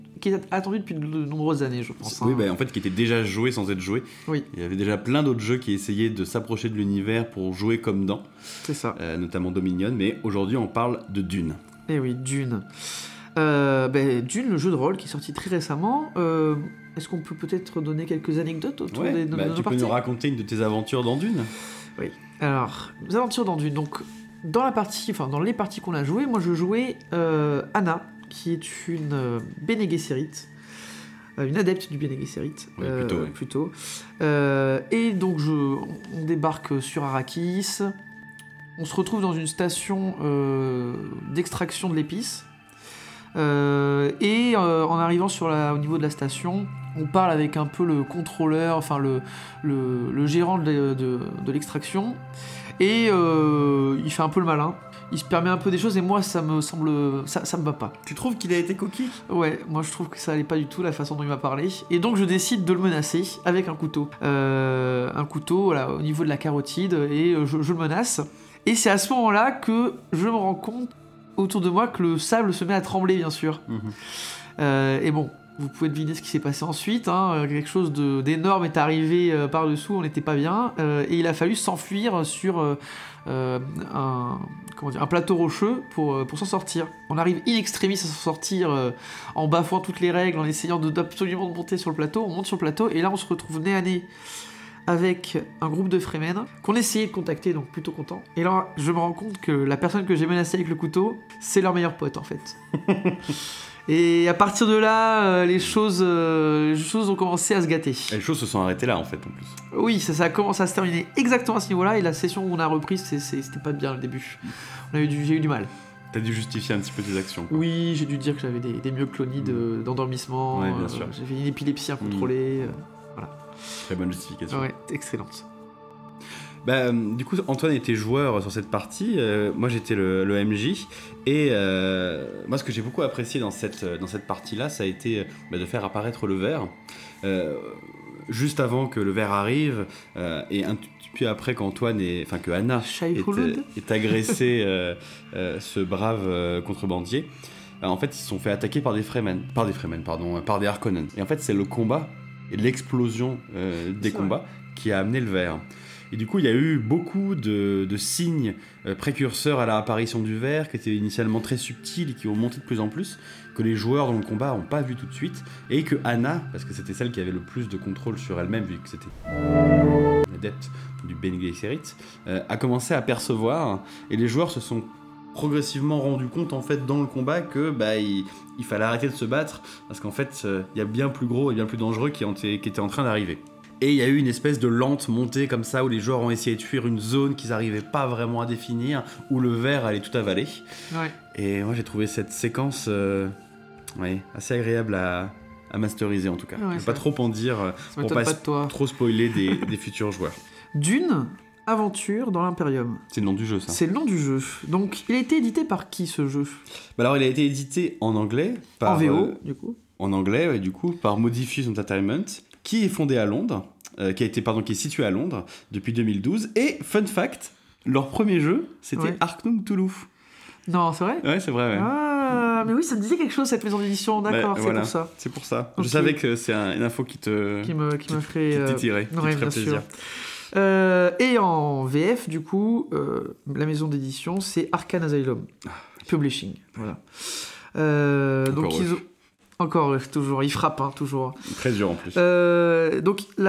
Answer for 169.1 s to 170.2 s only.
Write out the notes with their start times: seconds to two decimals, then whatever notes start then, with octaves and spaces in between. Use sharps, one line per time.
169.28 E2 D3 B3 E5
169.87 A4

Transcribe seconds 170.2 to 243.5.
une adepte du Bene Gesserit, euh, a commencé à percevoir, et les joueurs se sont progressivement rendu compte en fait dans le combat que bah il, fallait arrêter de se battre parce qu'en fait euh, il y a bien plus gros et bien plus dangereux qui, été- qui était en train d'arriver. Et il y a eu une espèce de lente montée comme ça où les joueurs ont essayé de fuir une zone qu'ils n'arrivaient pas vraiment à définir où le verre allait tout avaler. Ouais. Et moi j'ai trouvé cette séquence euh, ouais, assez agréable à, à masteriser en tout cas. Ouais, pas trop en dire euh, Ça pour pas, pas toi. trop spoiler des, des futurs joueurs. Dune, aventure dans l'Imperium. C'est le nom du jeu ça. C'est le nom du jeu. Donc, il a été édité par qui ce jeu? Bah alors il a été édité en anglais par En VO, euh, du coup. en anglais ouais, du coup par Modifius Entertainment qui est fondé à Londres, euh, qui a été pardon qui est situé à Londres depuis 2012 et fun fact, leur premier jeu c'était Ouais. Arknum Toulouse. Non, c'est vrai? Ouais, c'est vrai ouais. Ah, mais oui, ça me disait quelque chose cette maison d'édition. D'accord, Ouais, c'est voilà. pour ça. C'est pour ça. Je savais que c'est un- une info qui te Qui me, qui me ferait. qui euh, t'étirait, qui te ouais, ferait plaisir. sûr. Euh, et en VF, du coup, euh, la maison d'édition, c'est Arcane Asylum Publishing. Voilà. Euh, donc ils ont... Encore, euh, toujours, ils frappent, hein, toujours. Très dur en plus. Euh, donc